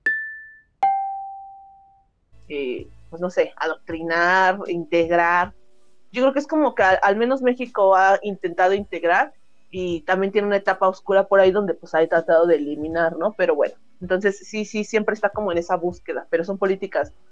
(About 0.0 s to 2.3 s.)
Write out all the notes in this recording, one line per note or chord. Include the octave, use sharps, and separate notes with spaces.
A6
G5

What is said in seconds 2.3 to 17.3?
eh, pues no sé, adoctrinar, integrar. Yo creo que es como que al, menos México ha intentado integrar y también tiene una etapa oscura por ahí donde pues ha tratado de eliminar, ¿no? Pero bueno, entonces sí, sí, siempre está como en esa búsqueda, pero son políticas